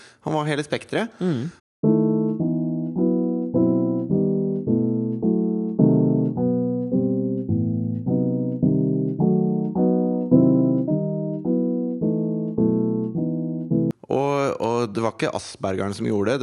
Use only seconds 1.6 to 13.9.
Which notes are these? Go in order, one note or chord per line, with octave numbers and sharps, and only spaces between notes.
D#3 A3 E4
E3 B3 D#4
F#3 B3 E4
B2 F#3 C4 E4
D#3 G3 B3 D#4
B2 A3 E4
F#3 A3 E4
C3 D#3 F#3 A3
B2 F#3 B3
B2 G3 C4
A2 E3 B3
C3 F#3 B3 D#4
C3 D#3 G3
D#3 F#3 A3 D#4
F#3 B3 D#4
C3 D#3 F#3 C4 E4
D#3 G3 D#4
F#3 B3 E4
E3 A3 D#4
B2 F#3 A3 E4
E3 B3 D#4
C3 E3 A3 E4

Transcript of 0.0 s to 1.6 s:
han var hele spekteret. Mm.